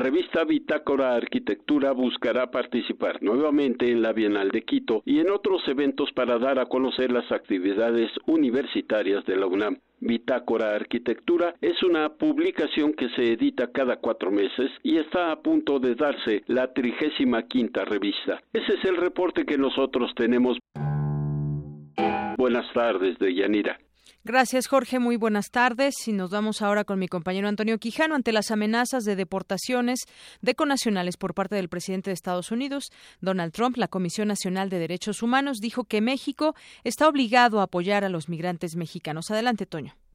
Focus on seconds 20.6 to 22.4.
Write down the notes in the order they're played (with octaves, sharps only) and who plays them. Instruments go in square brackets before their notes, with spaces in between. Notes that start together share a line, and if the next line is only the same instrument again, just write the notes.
[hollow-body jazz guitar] D2
G#3 E4 B4 G5